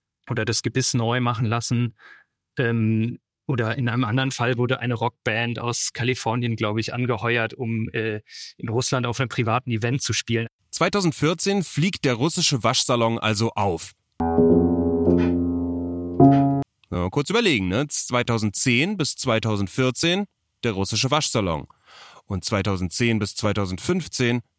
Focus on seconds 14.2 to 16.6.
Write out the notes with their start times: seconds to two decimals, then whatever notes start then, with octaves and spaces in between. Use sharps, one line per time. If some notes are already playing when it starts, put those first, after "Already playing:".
Already playing: E2
14.38 E2
14.49 F2
15.07 F2
16.20 C#3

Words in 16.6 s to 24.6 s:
Ja, kurz überlegen, ne? 2010 bis 2014 der russische Waschsalon. Und 2010 bis 2015